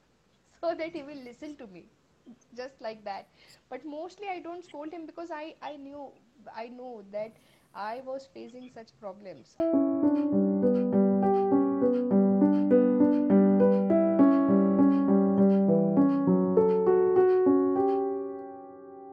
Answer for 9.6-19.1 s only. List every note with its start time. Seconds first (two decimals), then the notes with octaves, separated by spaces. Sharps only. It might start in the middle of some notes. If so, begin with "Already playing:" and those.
Already playing: E4
9.73 C#4
10.03 D4
10.32 G3
10.62 B3
10.93 G3
11.22 G4
11.52 C#4
11.81 B3
12.11 G3
12.41 D4
12.71 B3
13.00 D4
13.30 G3
13.60 B4
13.90 E4
14.19 C#4
14.48 G3
14.79 C#4
15.08 G3
15.38 G3
15.68 E3
15.97 C#4
16.27 F#3
16.57 A4
16.87 F#4
17.16 F#4
17.46 C#4
17.76 G4